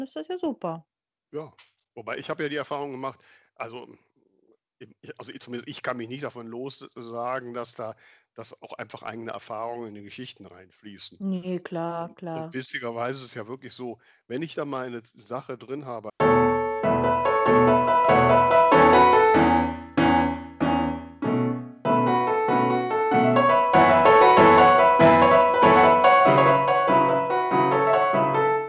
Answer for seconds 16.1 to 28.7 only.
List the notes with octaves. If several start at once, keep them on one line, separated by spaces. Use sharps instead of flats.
E2 B2 A3 A4 C#5
E2 B2 A3 B4 E5
B4 E5
A4 C#5
E2 B2 A3 A4 C#5
B4 E5
B4 E5
E5
E2 B2 A3 C#5 F#5
B4 E5
B4 E5
E2 E3 C#4 A4 C#5
F#4 B4
A4
E2 E3 C#4
E2 E3 C#4
E2 E3 C#4
B2 A3 C#4
B2 A3 C#4 B4 E5
F#4 B4
A4
B2 A3 C#4 F#4 B4
F#4
A4
B2 A3 C#4 F#5
E5
C#5
B4 E5
F#2 E3 B3 E4 C#5 F#5
B4 E5
A4 C#5
F#4 B4
F#2 E3 B3 E4 A4 C#5
C#5 F#5
B4 E5
F#2 E3 B3 E4 B4 E5
C#5
B4 E5
B4
F#2 E3 B3 E4 A4 C#5
F#5
B4 E5
C#5 F#5
F#5
C#3 F#3 C#4 E4 B4 E5
C#5
B4 E5
C#5 F#5
C#3 F#3 C#4 E4 B4 E5
B4 E5
F#4 B4
C#3 F#3 C#4 E4 F#4 B4
A4 C#5
E5
C#5 F#5
C#3 F#3 C#4 E4 B4 E5
A4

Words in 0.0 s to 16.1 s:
ist das ja super. Ja, wobei ich habe ja die Erfahrung gemacht, also also ich, zumindest ich kann mich nicht davon lossagen, dass da dass auch einfach eigene Erfahrungen in die Geschichten reinfließen. Nee, klar, klar. Und witzigerweise ist es ja wirklich so, wenn ich da mal eine Sache drin habe,